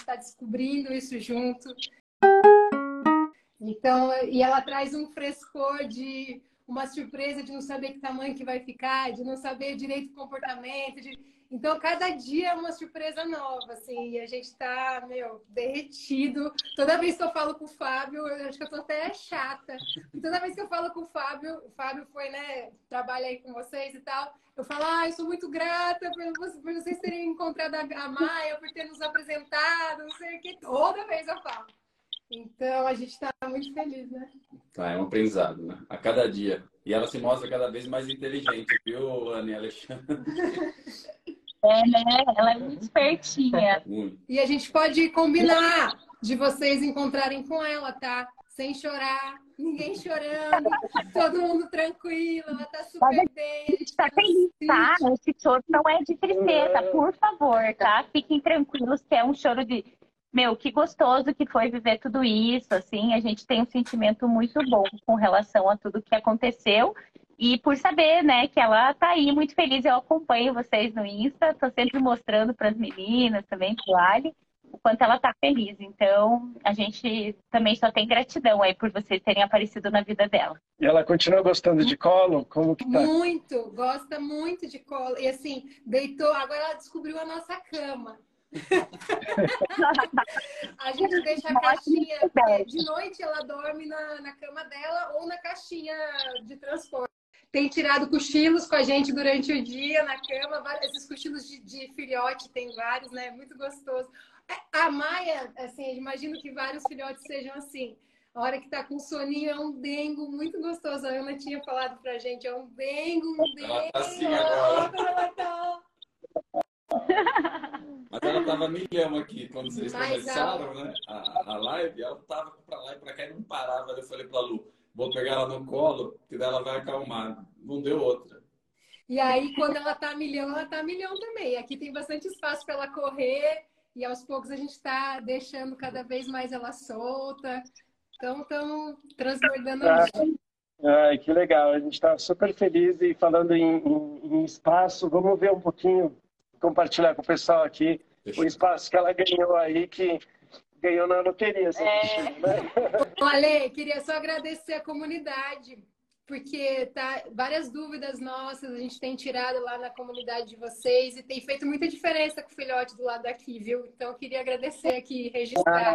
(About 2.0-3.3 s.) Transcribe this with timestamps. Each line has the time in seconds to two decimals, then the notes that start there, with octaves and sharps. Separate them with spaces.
2.23 G4
2.44 G#4
2.72 C#4
3.05 D#4